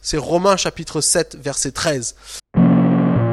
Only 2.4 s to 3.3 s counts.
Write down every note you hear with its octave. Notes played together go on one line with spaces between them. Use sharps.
C3 F3 A#3 C#4
A#2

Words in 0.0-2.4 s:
C'est Romains chapitre 7, verset 13.